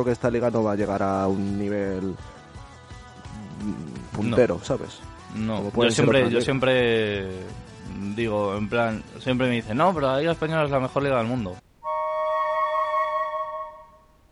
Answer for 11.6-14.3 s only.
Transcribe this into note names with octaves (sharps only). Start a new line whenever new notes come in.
D#5 A#5 C#6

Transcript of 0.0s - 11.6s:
que esta liga no va a llegar a un nivel puntero, ¿sabes? No, yo siempre, yo digo, en plan, siempre me dicen, no, pero la Liga Española es la mejor liga del mundo.